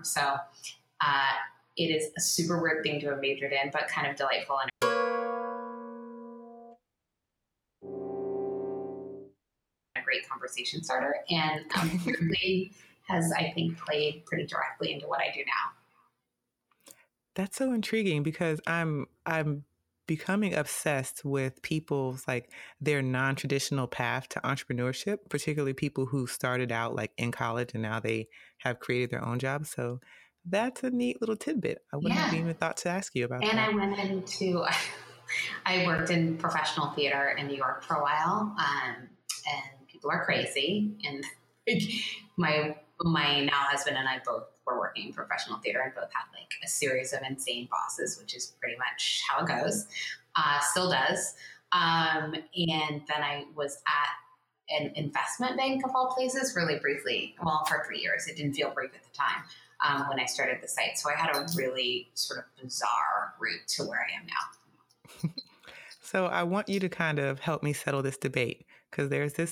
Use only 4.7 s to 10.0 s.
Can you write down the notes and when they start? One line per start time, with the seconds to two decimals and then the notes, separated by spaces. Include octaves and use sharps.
4.82 A#3 B4 C#5
7.84 F#2 C3 D4 G4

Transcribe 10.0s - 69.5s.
a great conversation starter. And um, really has, I think, played pretty directly into what I do now. That's so intriguing because I'm I'm becoming obsessed with people's like their non-traditional path to entrepreneurship, particularly people who started out like in college and now they have created their own jobs. So that's a neat little tidbit. I wouldn't yeah. have even thought to ask you about it. and that. I went into, I worked in professional theater in New York for a while, um, and people are crazy. And my my now husband and I both were working in professional theater and both had like a series of insane bosses, which is pretty much how it goes. Uh, still does. Um, and then I was at an investment bank of all places, really briefly. Well, for three years. It didn't feel brief at the time um, when I started the site. So I had a really sort of bizarre route to where I am now. so I want you to kind of help me settle this debate because there's this